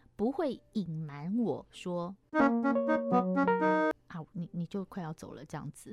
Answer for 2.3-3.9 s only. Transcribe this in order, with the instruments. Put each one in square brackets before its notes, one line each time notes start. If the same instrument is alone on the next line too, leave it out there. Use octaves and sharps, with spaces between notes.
[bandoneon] D#4
[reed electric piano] A#3 [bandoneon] C#4
[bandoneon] C#4
[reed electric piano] C#5
[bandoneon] D#4
[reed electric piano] F#3 [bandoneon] B3
[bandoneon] C#4
[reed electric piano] A#4
[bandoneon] D#4